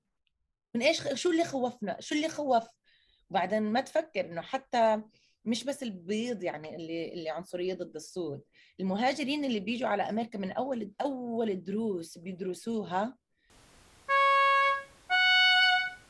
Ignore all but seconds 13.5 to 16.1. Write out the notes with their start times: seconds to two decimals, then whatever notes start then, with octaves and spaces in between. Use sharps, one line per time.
14.10 C#5
15.11 F#5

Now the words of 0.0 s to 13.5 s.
من إيش شو اللي خوفنا؟ شو اللي خوف وبعدين ما تفكر إنه حتى مش بس البيض يعني اللي اللي عنصرية ضد السود المهاجرين اللي بيجوا على أمريكا من أول أول الدروس بيدرسوها